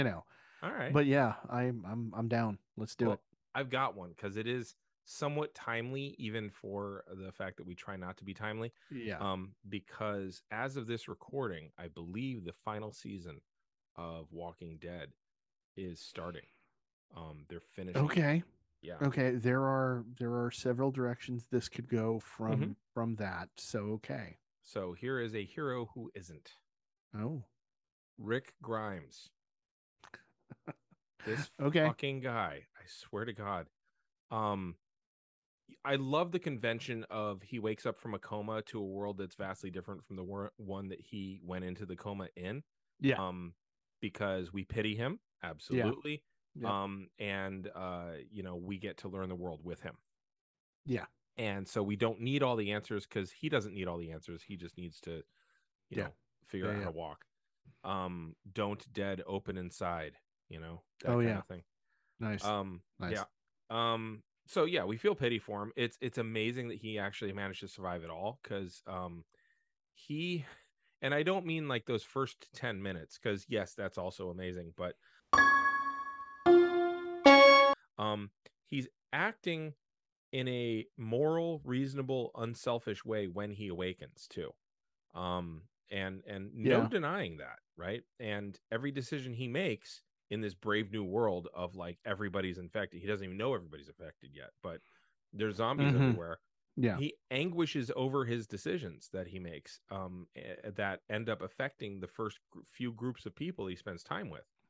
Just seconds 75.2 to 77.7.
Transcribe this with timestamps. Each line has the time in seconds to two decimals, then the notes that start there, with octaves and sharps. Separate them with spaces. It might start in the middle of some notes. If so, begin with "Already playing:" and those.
75.33 C#6 G#6
76.46 F4
77.26 C#4 C#5 C#6